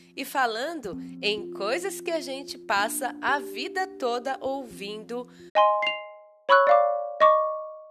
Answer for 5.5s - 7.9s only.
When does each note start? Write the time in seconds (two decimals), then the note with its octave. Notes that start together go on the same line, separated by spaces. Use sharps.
5.55 D#5 G#5 C6
5.82 C7 F7
6.49 C#5 B5 C#6 E6 F#6
6.67 D5 F5 D6
7.20 D#5 C#6 D6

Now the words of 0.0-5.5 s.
E falando em coisas que a gente passa a vida toda ouvindo